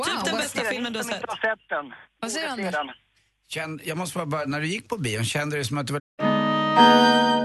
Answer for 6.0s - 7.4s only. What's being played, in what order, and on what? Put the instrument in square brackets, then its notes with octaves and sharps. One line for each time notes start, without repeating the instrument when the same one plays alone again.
[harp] D3 G#3 B3 [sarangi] D#4
[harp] A#3 B3 G#4 [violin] B4 G6 [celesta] F#5 A#5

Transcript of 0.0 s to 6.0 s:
Wow, Typ den bästa filmen du har sett. inte har sett den. Vad säger den. Känd, jag måste bara, när du gick på bion, kände du som att det var